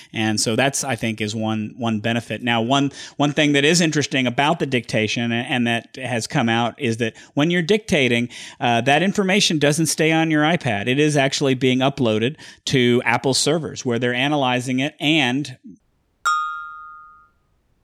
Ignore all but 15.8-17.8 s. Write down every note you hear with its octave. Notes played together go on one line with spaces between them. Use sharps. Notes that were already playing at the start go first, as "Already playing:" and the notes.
D#6 F6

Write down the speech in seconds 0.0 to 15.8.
And so that's, I think, is one, one benefit. Now, one, one thing that is interesting about the dictation and, that has come out is that when you're dictating, uh, that information doesn't stay on your iPad. It is actually being uploaded to Apple servers where they're analyzing it and